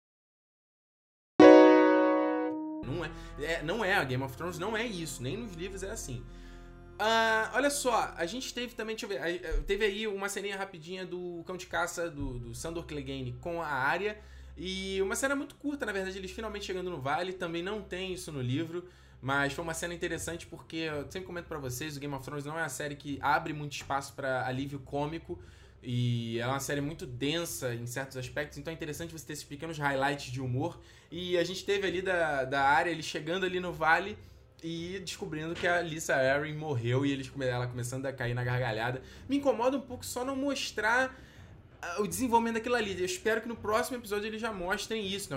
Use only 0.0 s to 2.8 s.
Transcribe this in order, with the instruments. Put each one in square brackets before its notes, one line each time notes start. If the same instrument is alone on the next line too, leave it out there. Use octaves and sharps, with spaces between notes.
[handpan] D#4 [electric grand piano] F#4 B4 C#5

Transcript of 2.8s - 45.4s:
Não é, é não é. A Game of Thrones não é isso. Nem nos livros é assim. Uh, olha só, a gente teve também, deixa eu ver, eh, teve aí uma ceninha rapidinha do Cão de Caça do, do Sandor Clegane com a Arya. E uma cena muito curta, na verdade, eles finalmente chegando no vale, também não tem isso no livro, mas foi uma cena interessante porque eu sempre comento para vocês, o Game of Thrones não é uma série que abre muito espaço para alívio cômico, e é uma série muito densa em certos aspectos, então é interessante você ter esses pequenos highlights de humor. E a gente teve ali da, da área, ele chegando ali no vale e descobrindo que a Lisa Arryn morreu e eles, ela começando a cair na gargalhada. Me incomoda um pouco só não mostrar ah, o desenvolvimento daquilo ali. Eu espero que no próximo episódio eles já mostrem isso, né?